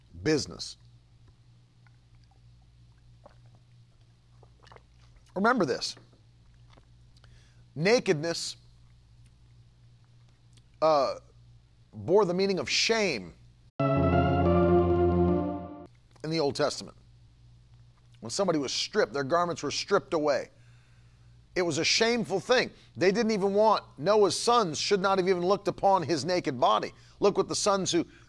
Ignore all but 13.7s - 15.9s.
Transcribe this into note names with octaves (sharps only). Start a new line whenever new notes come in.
C#3 E5
F2
E5
C#3 F5
F2
F3 D5
F2
F4
F2
F4
F2
F3
D4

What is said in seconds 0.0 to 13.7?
business. Remember this nakedness uh, bore the meaning of shame